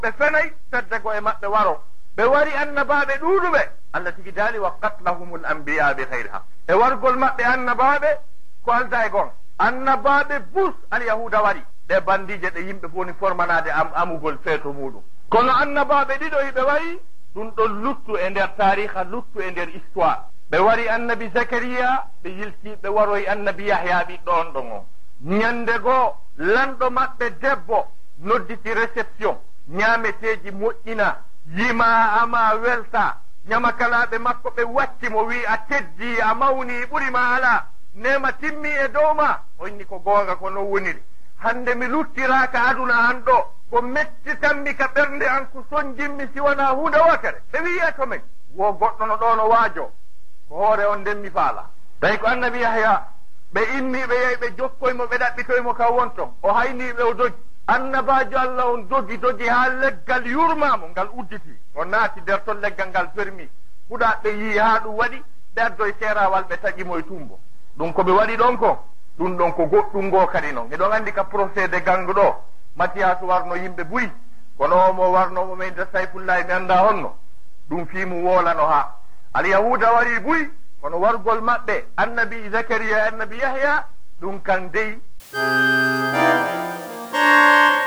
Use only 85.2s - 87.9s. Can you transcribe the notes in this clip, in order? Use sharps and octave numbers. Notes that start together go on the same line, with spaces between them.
C3 G#4 G6
B3 D#4 E4 D5 F5 G5
F3
A#3
D4 C5 C#5 A#5 C6 C#6